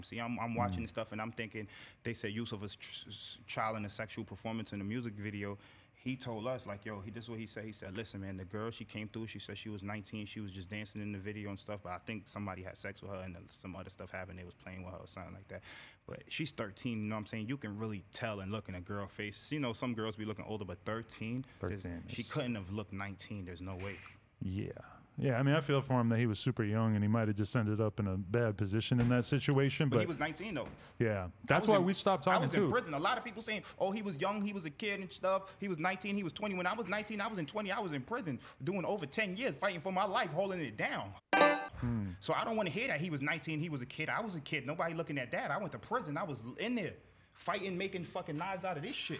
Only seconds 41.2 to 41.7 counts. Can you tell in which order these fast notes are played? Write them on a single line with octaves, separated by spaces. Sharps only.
G4 E3 D4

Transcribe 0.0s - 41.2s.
See, I'm, I'm hmm. watching this stuff and I'm thinking they said use of a ch- child in a sexual performance in a music video. He told us like, yo, he, this is what he said. He said, listen, man, the girl she came through. She said she was 19. She was just dancing in the video and stuff. But I think somebody had sex with her and then some other stuff happened. They was playing with her or something like that. But she's 13. You know what I'm saying? You can really tell and look in a girl face. You know, some girls be looking older, but 13. 13 She couldn't have looked 19. There's no way. Yeah. Yeah, I mean, I feel for him that he was super young and he might have just ended up in a bad position in that situation. But But, he was 19 though. yeah, that's why in- we stopped talking. I was in too. prison. A lot of people saying, "Oh, he was young. He was a kid and stuff. He was 19. He was 20." When I was 19, I was in 20. I was in prison doing over 10 years, fighting for my life, holding it down.